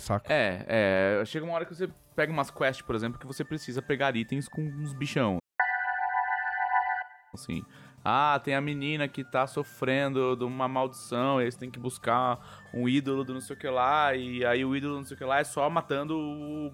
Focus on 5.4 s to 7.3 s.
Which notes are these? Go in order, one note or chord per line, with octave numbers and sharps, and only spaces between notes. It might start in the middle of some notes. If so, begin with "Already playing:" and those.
F#5 G5 A5 B5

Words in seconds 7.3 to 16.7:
assim. Ah, tem a menina que tá sofrendo de uma maldição, e aí você tem que buscar um ídolo do não sei o que lá, e aí o ídolo do não sei o que lá é só matando o